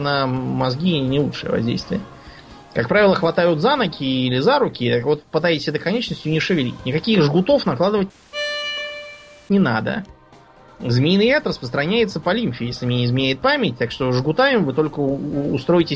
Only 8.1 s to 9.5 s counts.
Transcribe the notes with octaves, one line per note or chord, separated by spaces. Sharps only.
D5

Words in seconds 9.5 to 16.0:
не надо. Змеиный яд распространяется по лимфе, если мне не изменяет память, так что жгутами вы только устроите